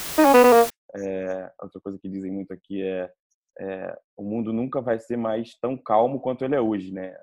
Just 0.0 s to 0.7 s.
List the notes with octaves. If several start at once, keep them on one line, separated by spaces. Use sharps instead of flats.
D#4
C#4
B3
B3
A#3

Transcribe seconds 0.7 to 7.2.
É, outra coisa que dizem muito aqui é, é, o mundo nunca vai ser mais tão calmo quanto ele é hoje, né?